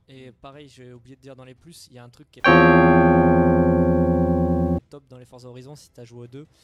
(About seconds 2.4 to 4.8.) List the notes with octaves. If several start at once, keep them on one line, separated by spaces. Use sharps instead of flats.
E2 F3 C4 C#5 G5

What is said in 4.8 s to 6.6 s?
est top dans les Forza Horizon si tu as joué aux deux,